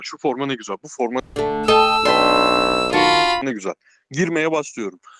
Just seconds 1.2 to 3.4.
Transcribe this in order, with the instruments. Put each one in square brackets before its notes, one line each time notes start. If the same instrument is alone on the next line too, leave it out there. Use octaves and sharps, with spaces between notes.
[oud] D3 A3
[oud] A4 [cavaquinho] D#5 G5 [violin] E6
[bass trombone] B1 [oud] D4 [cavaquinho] B4 G5 C6
[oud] D#3 [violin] F4 B5 [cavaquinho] F#4 A5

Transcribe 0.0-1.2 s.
şu forma ne güzel, bu forma